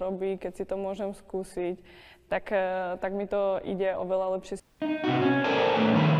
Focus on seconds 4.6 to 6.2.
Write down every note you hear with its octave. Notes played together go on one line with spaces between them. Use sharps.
D#4
C3 F#4
C#4
A4 A#4 C5 D5 G#5 A5
A2 A3 B3 B4 C#5
D3 D#3 F3 C#5 B5